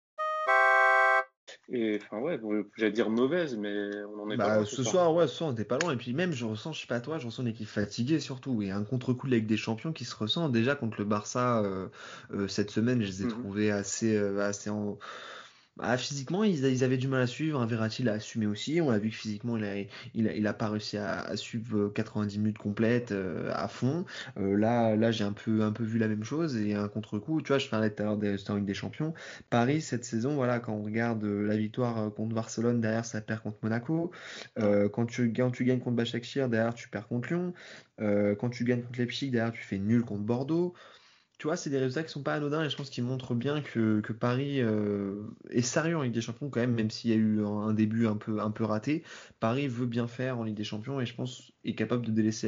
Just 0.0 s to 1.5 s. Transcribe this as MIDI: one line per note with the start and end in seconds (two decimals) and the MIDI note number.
0.19 0.45 75
0.47 1.19 67
0.47 1.19 72
0.47 1.19 76
0.47 1.19 85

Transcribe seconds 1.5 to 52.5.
est, enfin ouais, bon, j'allais dire mauvaise, mais on en est pas Bah, loin ce soir, ouais, ce soir, on était pas loin. Et puis même, je ressens, je sais pas toi, je ressens une équipe fatiguée surtout. Et un contre-coup de la Ligue des Champions qui se ressent déjà contre le Barça euh, euh, cette semaine. Je les ai Mhm. trouvés assez, euh, assez en. Bah, physiquement, ils, avaient du mal à suivre. Un Verratti l'a assumé aussi. On a vu que physiquement, il a, il a, il a pas réussi à, à suivre euh, 90 minutes complètes euh, à fond. Euh, là, là, j'ai un peu, un peu vu la même chose et un contre-coup. Tu vois, je parlais tout à l'heure des des Champions. Paris cette saison, voilà, quand on regarde euh, la victoire euh, contre Barcelone, derrière ça perd contre Monaco. Euh, quand tu quand tu gagnes contre Başakşehir, derrière tu perds contre Lyon. Euh, quand tu gagnes contre Leipzig, derrière tu fais nul contre Bordeaux. Tu vois, c'est des résultats qui sont pas anodins et je pense qu'ils montrent bien que, que Paris euh, est sérieux en Ligue des Champions quand même, même s'il y a eu un, début un peu un peu raté. Paris veut bien faire en Ligue des Champions et je pense est capable de délaisser